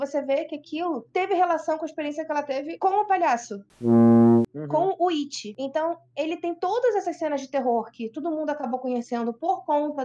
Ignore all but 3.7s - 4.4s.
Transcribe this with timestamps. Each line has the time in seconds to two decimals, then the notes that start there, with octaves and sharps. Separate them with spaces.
3.83 A#2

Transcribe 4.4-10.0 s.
Uhum. com o It. Então, ele tem todas essas cenas de terror que todo mundo acabou conhecendo por conta